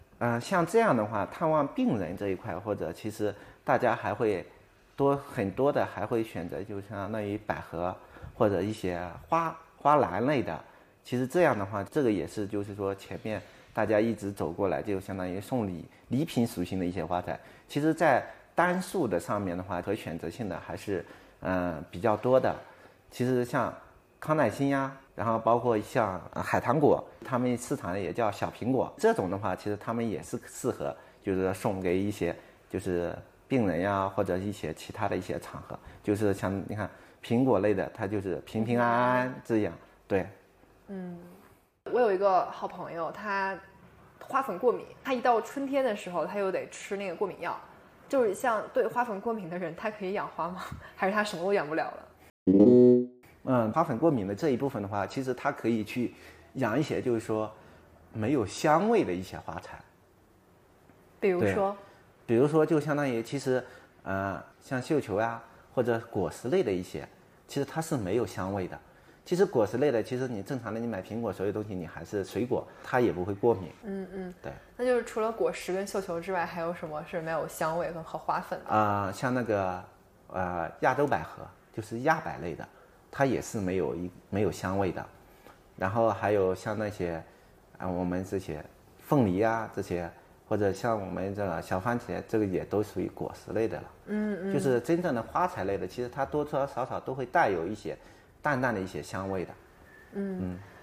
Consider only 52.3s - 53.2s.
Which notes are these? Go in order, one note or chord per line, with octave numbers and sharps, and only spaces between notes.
F#2
G2
G#2
B2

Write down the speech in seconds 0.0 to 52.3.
嗯，像这样的话，探望病人这一块，或者其实大家还会多很多的，还会选择就相当于百合或者一些花花篮类的。其实这样的话，这个也是就是说前面大家一直走过来，就相当于送礼礼品属性的一些花材。其实，在单数的上面的话，可选择性的还是嗯比较多的。其实像康乃馨呀。然后包括像海棠果，他们市场也叫小苹果，这种的话，其实他们也是适合，就是送给一些就是病人呀，或者一些其他的一些场合，就是像你看苹果类的，它就是平平安安这样。对，嗯，我有一个好朋友，他花粉过敏，他一到春天的时候，他又得吃那个过敏药，就是像对花粉过敏的人，他可以养花吗？还是他什么都养不了了？